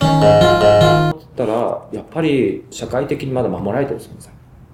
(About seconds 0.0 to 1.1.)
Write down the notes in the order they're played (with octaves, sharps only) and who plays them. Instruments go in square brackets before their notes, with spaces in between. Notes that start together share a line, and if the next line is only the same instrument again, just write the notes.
[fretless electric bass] D#3 [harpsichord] C#4
[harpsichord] G#2
[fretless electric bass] F3 [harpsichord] F4
[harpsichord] G#2
[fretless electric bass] D#3 [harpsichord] F4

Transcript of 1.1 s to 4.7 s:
って言ったら、やっぱり社会的にまだ守られてる存在。